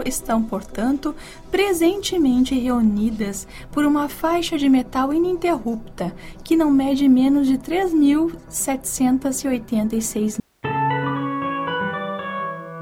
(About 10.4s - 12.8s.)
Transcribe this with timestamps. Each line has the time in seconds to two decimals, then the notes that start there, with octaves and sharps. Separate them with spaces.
10.64 C#3 A4 A5
10.90 B4 B5
11.03 C#4 D6
11.16 C#5 C#6
11.42 E3 C#5 C#6
11.67 B4 B5
11.81 G3
11.93 D5 D6
12.19 E3 C#5 C#6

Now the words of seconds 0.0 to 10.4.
estão, portanto, presentemente reunidas por uma faixa de metal ininterrupta que não mede menos de 3.786